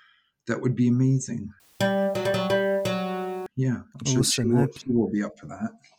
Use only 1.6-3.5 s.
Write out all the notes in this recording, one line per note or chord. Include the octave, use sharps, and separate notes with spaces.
G3
F#3
G3
F#3
G3
F#3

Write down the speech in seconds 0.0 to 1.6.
that would be amazing.